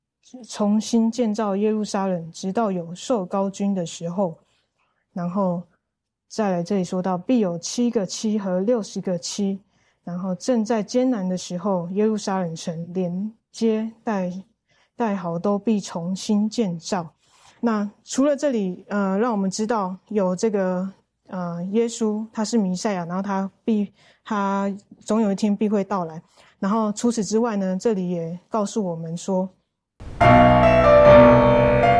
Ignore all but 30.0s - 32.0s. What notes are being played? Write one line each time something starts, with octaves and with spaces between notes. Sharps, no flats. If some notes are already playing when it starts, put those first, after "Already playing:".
B1 B2 F5
E5
D5
C2 B2 D5
F5